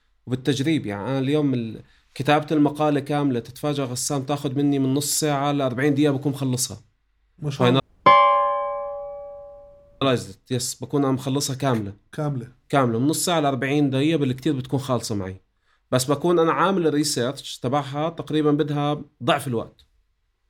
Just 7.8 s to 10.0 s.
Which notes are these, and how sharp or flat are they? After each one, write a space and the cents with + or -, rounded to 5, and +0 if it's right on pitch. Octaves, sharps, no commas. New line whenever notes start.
D5 -45 G#5 -35 C6 +0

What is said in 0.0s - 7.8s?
وبالتجريب يعني أنا اليوم ال- كتابة المقالة كاملة تتفاجئ غسان تاخذ مني من نص ساعة ل 40 دقيقة بكون مخلصها ما شاء الله.